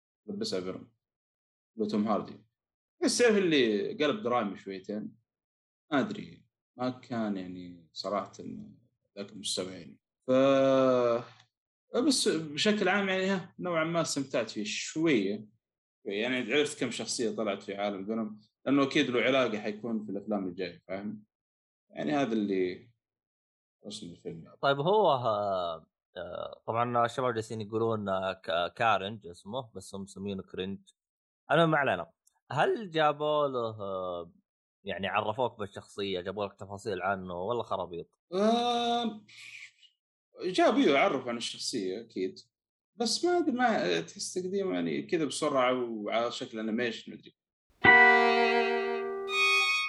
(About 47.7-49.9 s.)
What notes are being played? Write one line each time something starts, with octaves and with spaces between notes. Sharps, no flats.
A#3 G4 F#5 B5
C#6 D#6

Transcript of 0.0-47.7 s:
لبسها فيرم لو توم هاردي. بس اللي قلب درامي شويتين. ما أدري ما كان يعني صراحة المستوى يعني ف بس بشكل عام يعني ها نوعا ما استمتعت فيه شوية. يعني عرفت كم شخصية طلعت في عالم فينوم لأنه أكيد له علاقة حيكون في الأفلام الجاية فاهم؟ يعني هذا اللي رسم الفيلم. طيب هو آه، آه، طبعا الشباب جالسين يقولون آه، كارنج اسمه بس هم مسمينه كرنج. أنا ما علينا. هل جابوا له آه، يعني عرفوك بالشخصية جابوا لك تفاصيل عنه ولا خرابيط؟ آه، جاب أيوه عرف عن الشخصية أكيد. بس ما أدري ما تحس تقديم يعني كذا بسرعة وعلى شكل animation مدري